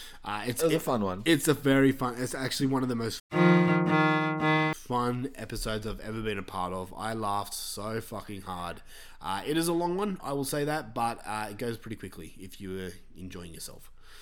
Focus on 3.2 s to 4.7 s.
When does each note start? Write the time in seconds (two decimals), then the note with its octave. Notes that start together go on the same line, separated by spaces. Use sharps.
3.33 D#3 F3
3.87 D#3
4.40 D#3